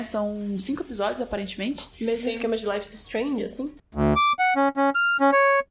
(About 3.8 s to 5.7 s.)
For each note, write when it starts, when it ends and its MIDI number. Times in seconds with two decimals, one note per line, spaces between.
3.95 4.14 38
4.16 4.33 86
4.39 4.54 78
4.56 4.68 61
4.77 4.90 61
4.95 5.17 89
5.20 5.30 61
5.32 5.60 73